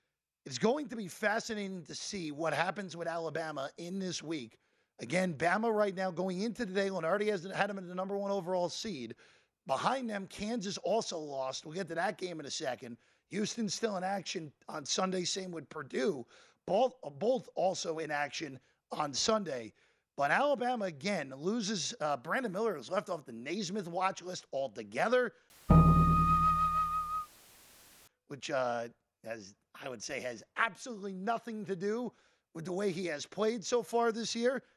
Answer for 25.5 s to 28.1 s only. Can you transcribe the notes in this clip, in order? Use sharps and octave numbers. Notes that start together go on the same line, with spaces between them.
D1 D#3 E3 D#6